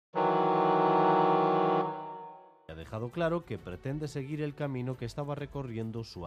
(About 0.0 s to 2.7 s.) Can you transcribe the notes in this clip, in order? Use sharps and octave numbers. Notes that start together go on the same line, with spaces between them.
D#3 E3 F#3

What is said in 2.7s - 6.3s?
ha dejado claro que pretende seguir el camino que estaba recorriendo su